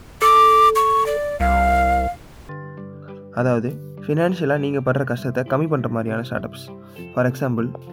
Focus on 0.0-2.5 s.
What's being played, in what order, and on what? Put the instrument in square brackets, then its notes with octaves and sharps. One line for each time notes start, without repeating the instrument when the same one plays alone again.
[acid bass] A4 [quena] D6
[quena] C#6
D5
[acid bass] C2 [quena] F5